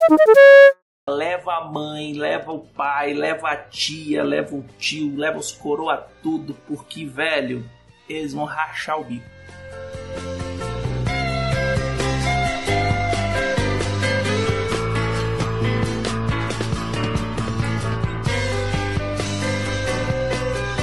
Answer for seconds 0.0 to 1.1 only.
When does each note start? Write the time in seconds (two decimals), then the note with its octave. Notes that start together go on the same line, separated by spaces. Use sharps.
0.01 E5
0.10 D#4
0.18 D#5
0.27 A4
0.35 C#5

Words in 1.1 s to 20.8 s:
Leva a mãe, leva o pai, leva a tia, leva o tio, leva os coroa tudo, porque, velho, eles vão rachar o bico.